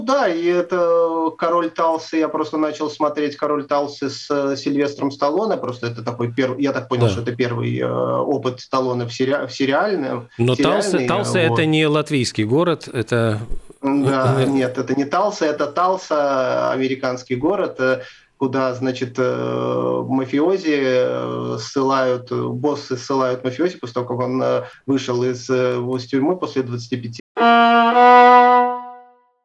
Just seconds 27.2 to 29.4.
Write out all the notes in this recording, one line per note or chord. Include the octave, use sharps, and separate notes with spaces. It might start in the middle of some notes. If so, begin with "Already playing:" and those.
A#3
B3